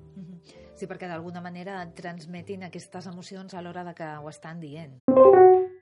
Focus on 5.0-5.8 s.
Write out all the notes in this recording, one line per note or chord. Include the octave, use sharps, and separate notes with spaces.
C4
C5
G4
F#4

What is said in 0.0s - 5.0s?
Mhm. Sí, perquè d'alguna manera et transmetin aquestes emocions a l'hora de que ho estan dient,